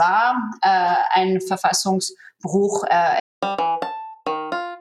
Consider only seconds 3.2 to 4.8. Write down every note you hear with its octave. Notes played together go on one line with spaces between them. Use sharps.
G3
E3
A5
D#3
F4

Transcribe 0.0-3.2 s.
war äh, ein Verfassungsbruch, äh,